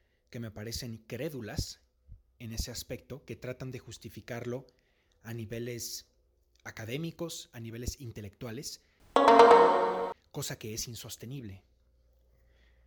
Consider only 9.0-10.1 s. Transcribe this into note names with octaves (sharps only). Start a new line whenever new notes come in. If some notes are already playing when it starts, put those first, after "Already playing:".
C#4
A#3
A#3
F#3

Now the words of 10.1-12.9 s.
cosa que es insostenible.